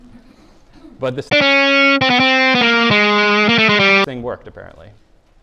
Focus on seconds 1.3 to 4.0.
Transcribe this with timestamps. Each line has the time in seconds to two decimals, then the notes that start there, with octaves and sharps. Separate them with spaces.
1.32 D4
1.41 C#4
2.01 C4
2.10 B3
2.20 C4
2.55 B3
2.61 A#3
2.91 G#3
3.49 A#3
3.58 A3
3.69 G#3
3.80 G3